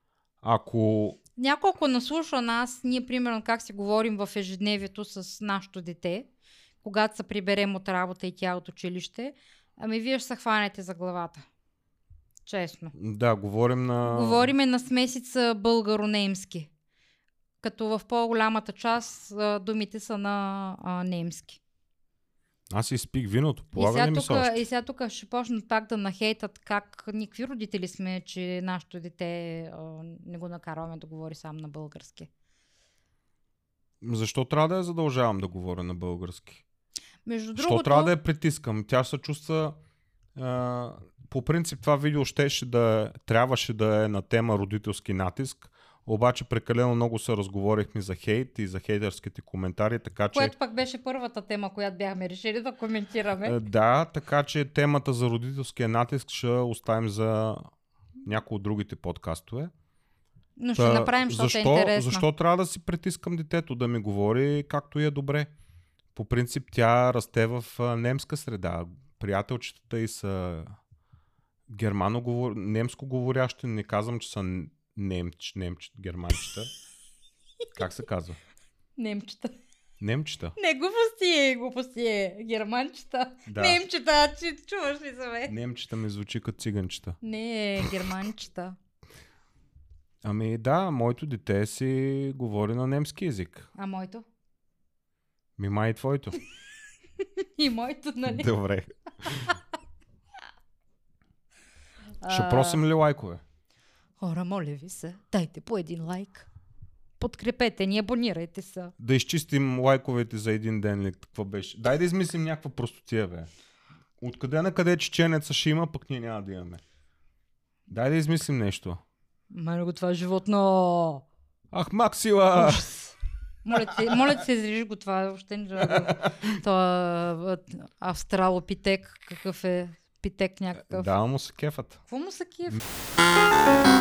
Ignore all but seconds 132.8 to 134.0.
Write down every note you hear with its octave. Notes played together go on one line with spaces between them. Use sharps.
F3 F6
G#4
D2 A5
C#4
G2 C4 F#4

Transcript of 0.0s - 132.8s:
Ако Няколко наслуша нас, ние примерно как си говорим в ежедневието с нашето дете, когато се приберем от работа и тя от училище, ами вие ще се хванете за главата. Честно. да, говорим на... Говориме на смесица българо-немски. Като в по-голямата част думите са на а, немски. Аз изпих виното, И полага сега, ли ми тук, и сега тук ще почнат пак да нахейтат как никакви родители сме, че нашето дете а, не го накарваме да говори сам на български. Защо трябва да я задължавам да говоря на български? Между Защо другото, трябва да я притискам? Тя се чувства... А, по принцип това видео щеше да трябваше да е на тема родителски натиск, обаче прекалено много се разговорихме за хейт и за хейтърските коментари, така че... което пък беше първата тема, която бяхме решили да коментираме. Е, Да, така че темата за родителския натиск ще оставим за някои от другите подкастове. Но ще Та, направим, защото защо, е интересно. защо трябва да си притискам детето да ми говори както и е добре? По принцип тя расте в немска среда. Приятелчетата и са германо говор... немско говорящи. Не казвам, че са немч, немч, германчета. как се казва? Немчета. Немчета. Не, глупости е, глупости е. Германчета. Да. Немчета, че чуваш ли за мен? Немчета ми звучи като циганчета. Не, германчета. Ами да, моето дете си говори на немски язик. А моето? Ми май и твоето. И моето, нали? Добре. Ще просим ли лайкове? Хора, моля ви се, дайте по един лайк. Подкрепете ни, абонирайте се. Да изчистим лайковете за един ден или какво беше. Дай да измислим някаква простотия, бе. Откъде на къде чеченеца ще има, пък ние няма да имаме. Дай да измислим нещо. Мене го това животно. Ах, Максила! Моля те, моля се, изрежи го това. Въобще не. Това австралопитек, какъв е питек някакъв. Да, му се кефат. Какво му са кефът?